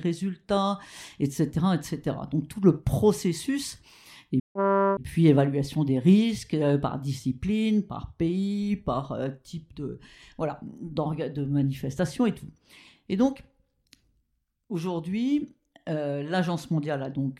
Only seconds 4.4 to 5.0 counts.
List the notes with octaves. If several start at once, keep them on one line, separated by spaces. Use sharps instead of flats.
G3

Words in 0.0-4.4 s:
résultats, etc. etc. Donc tout le processus, et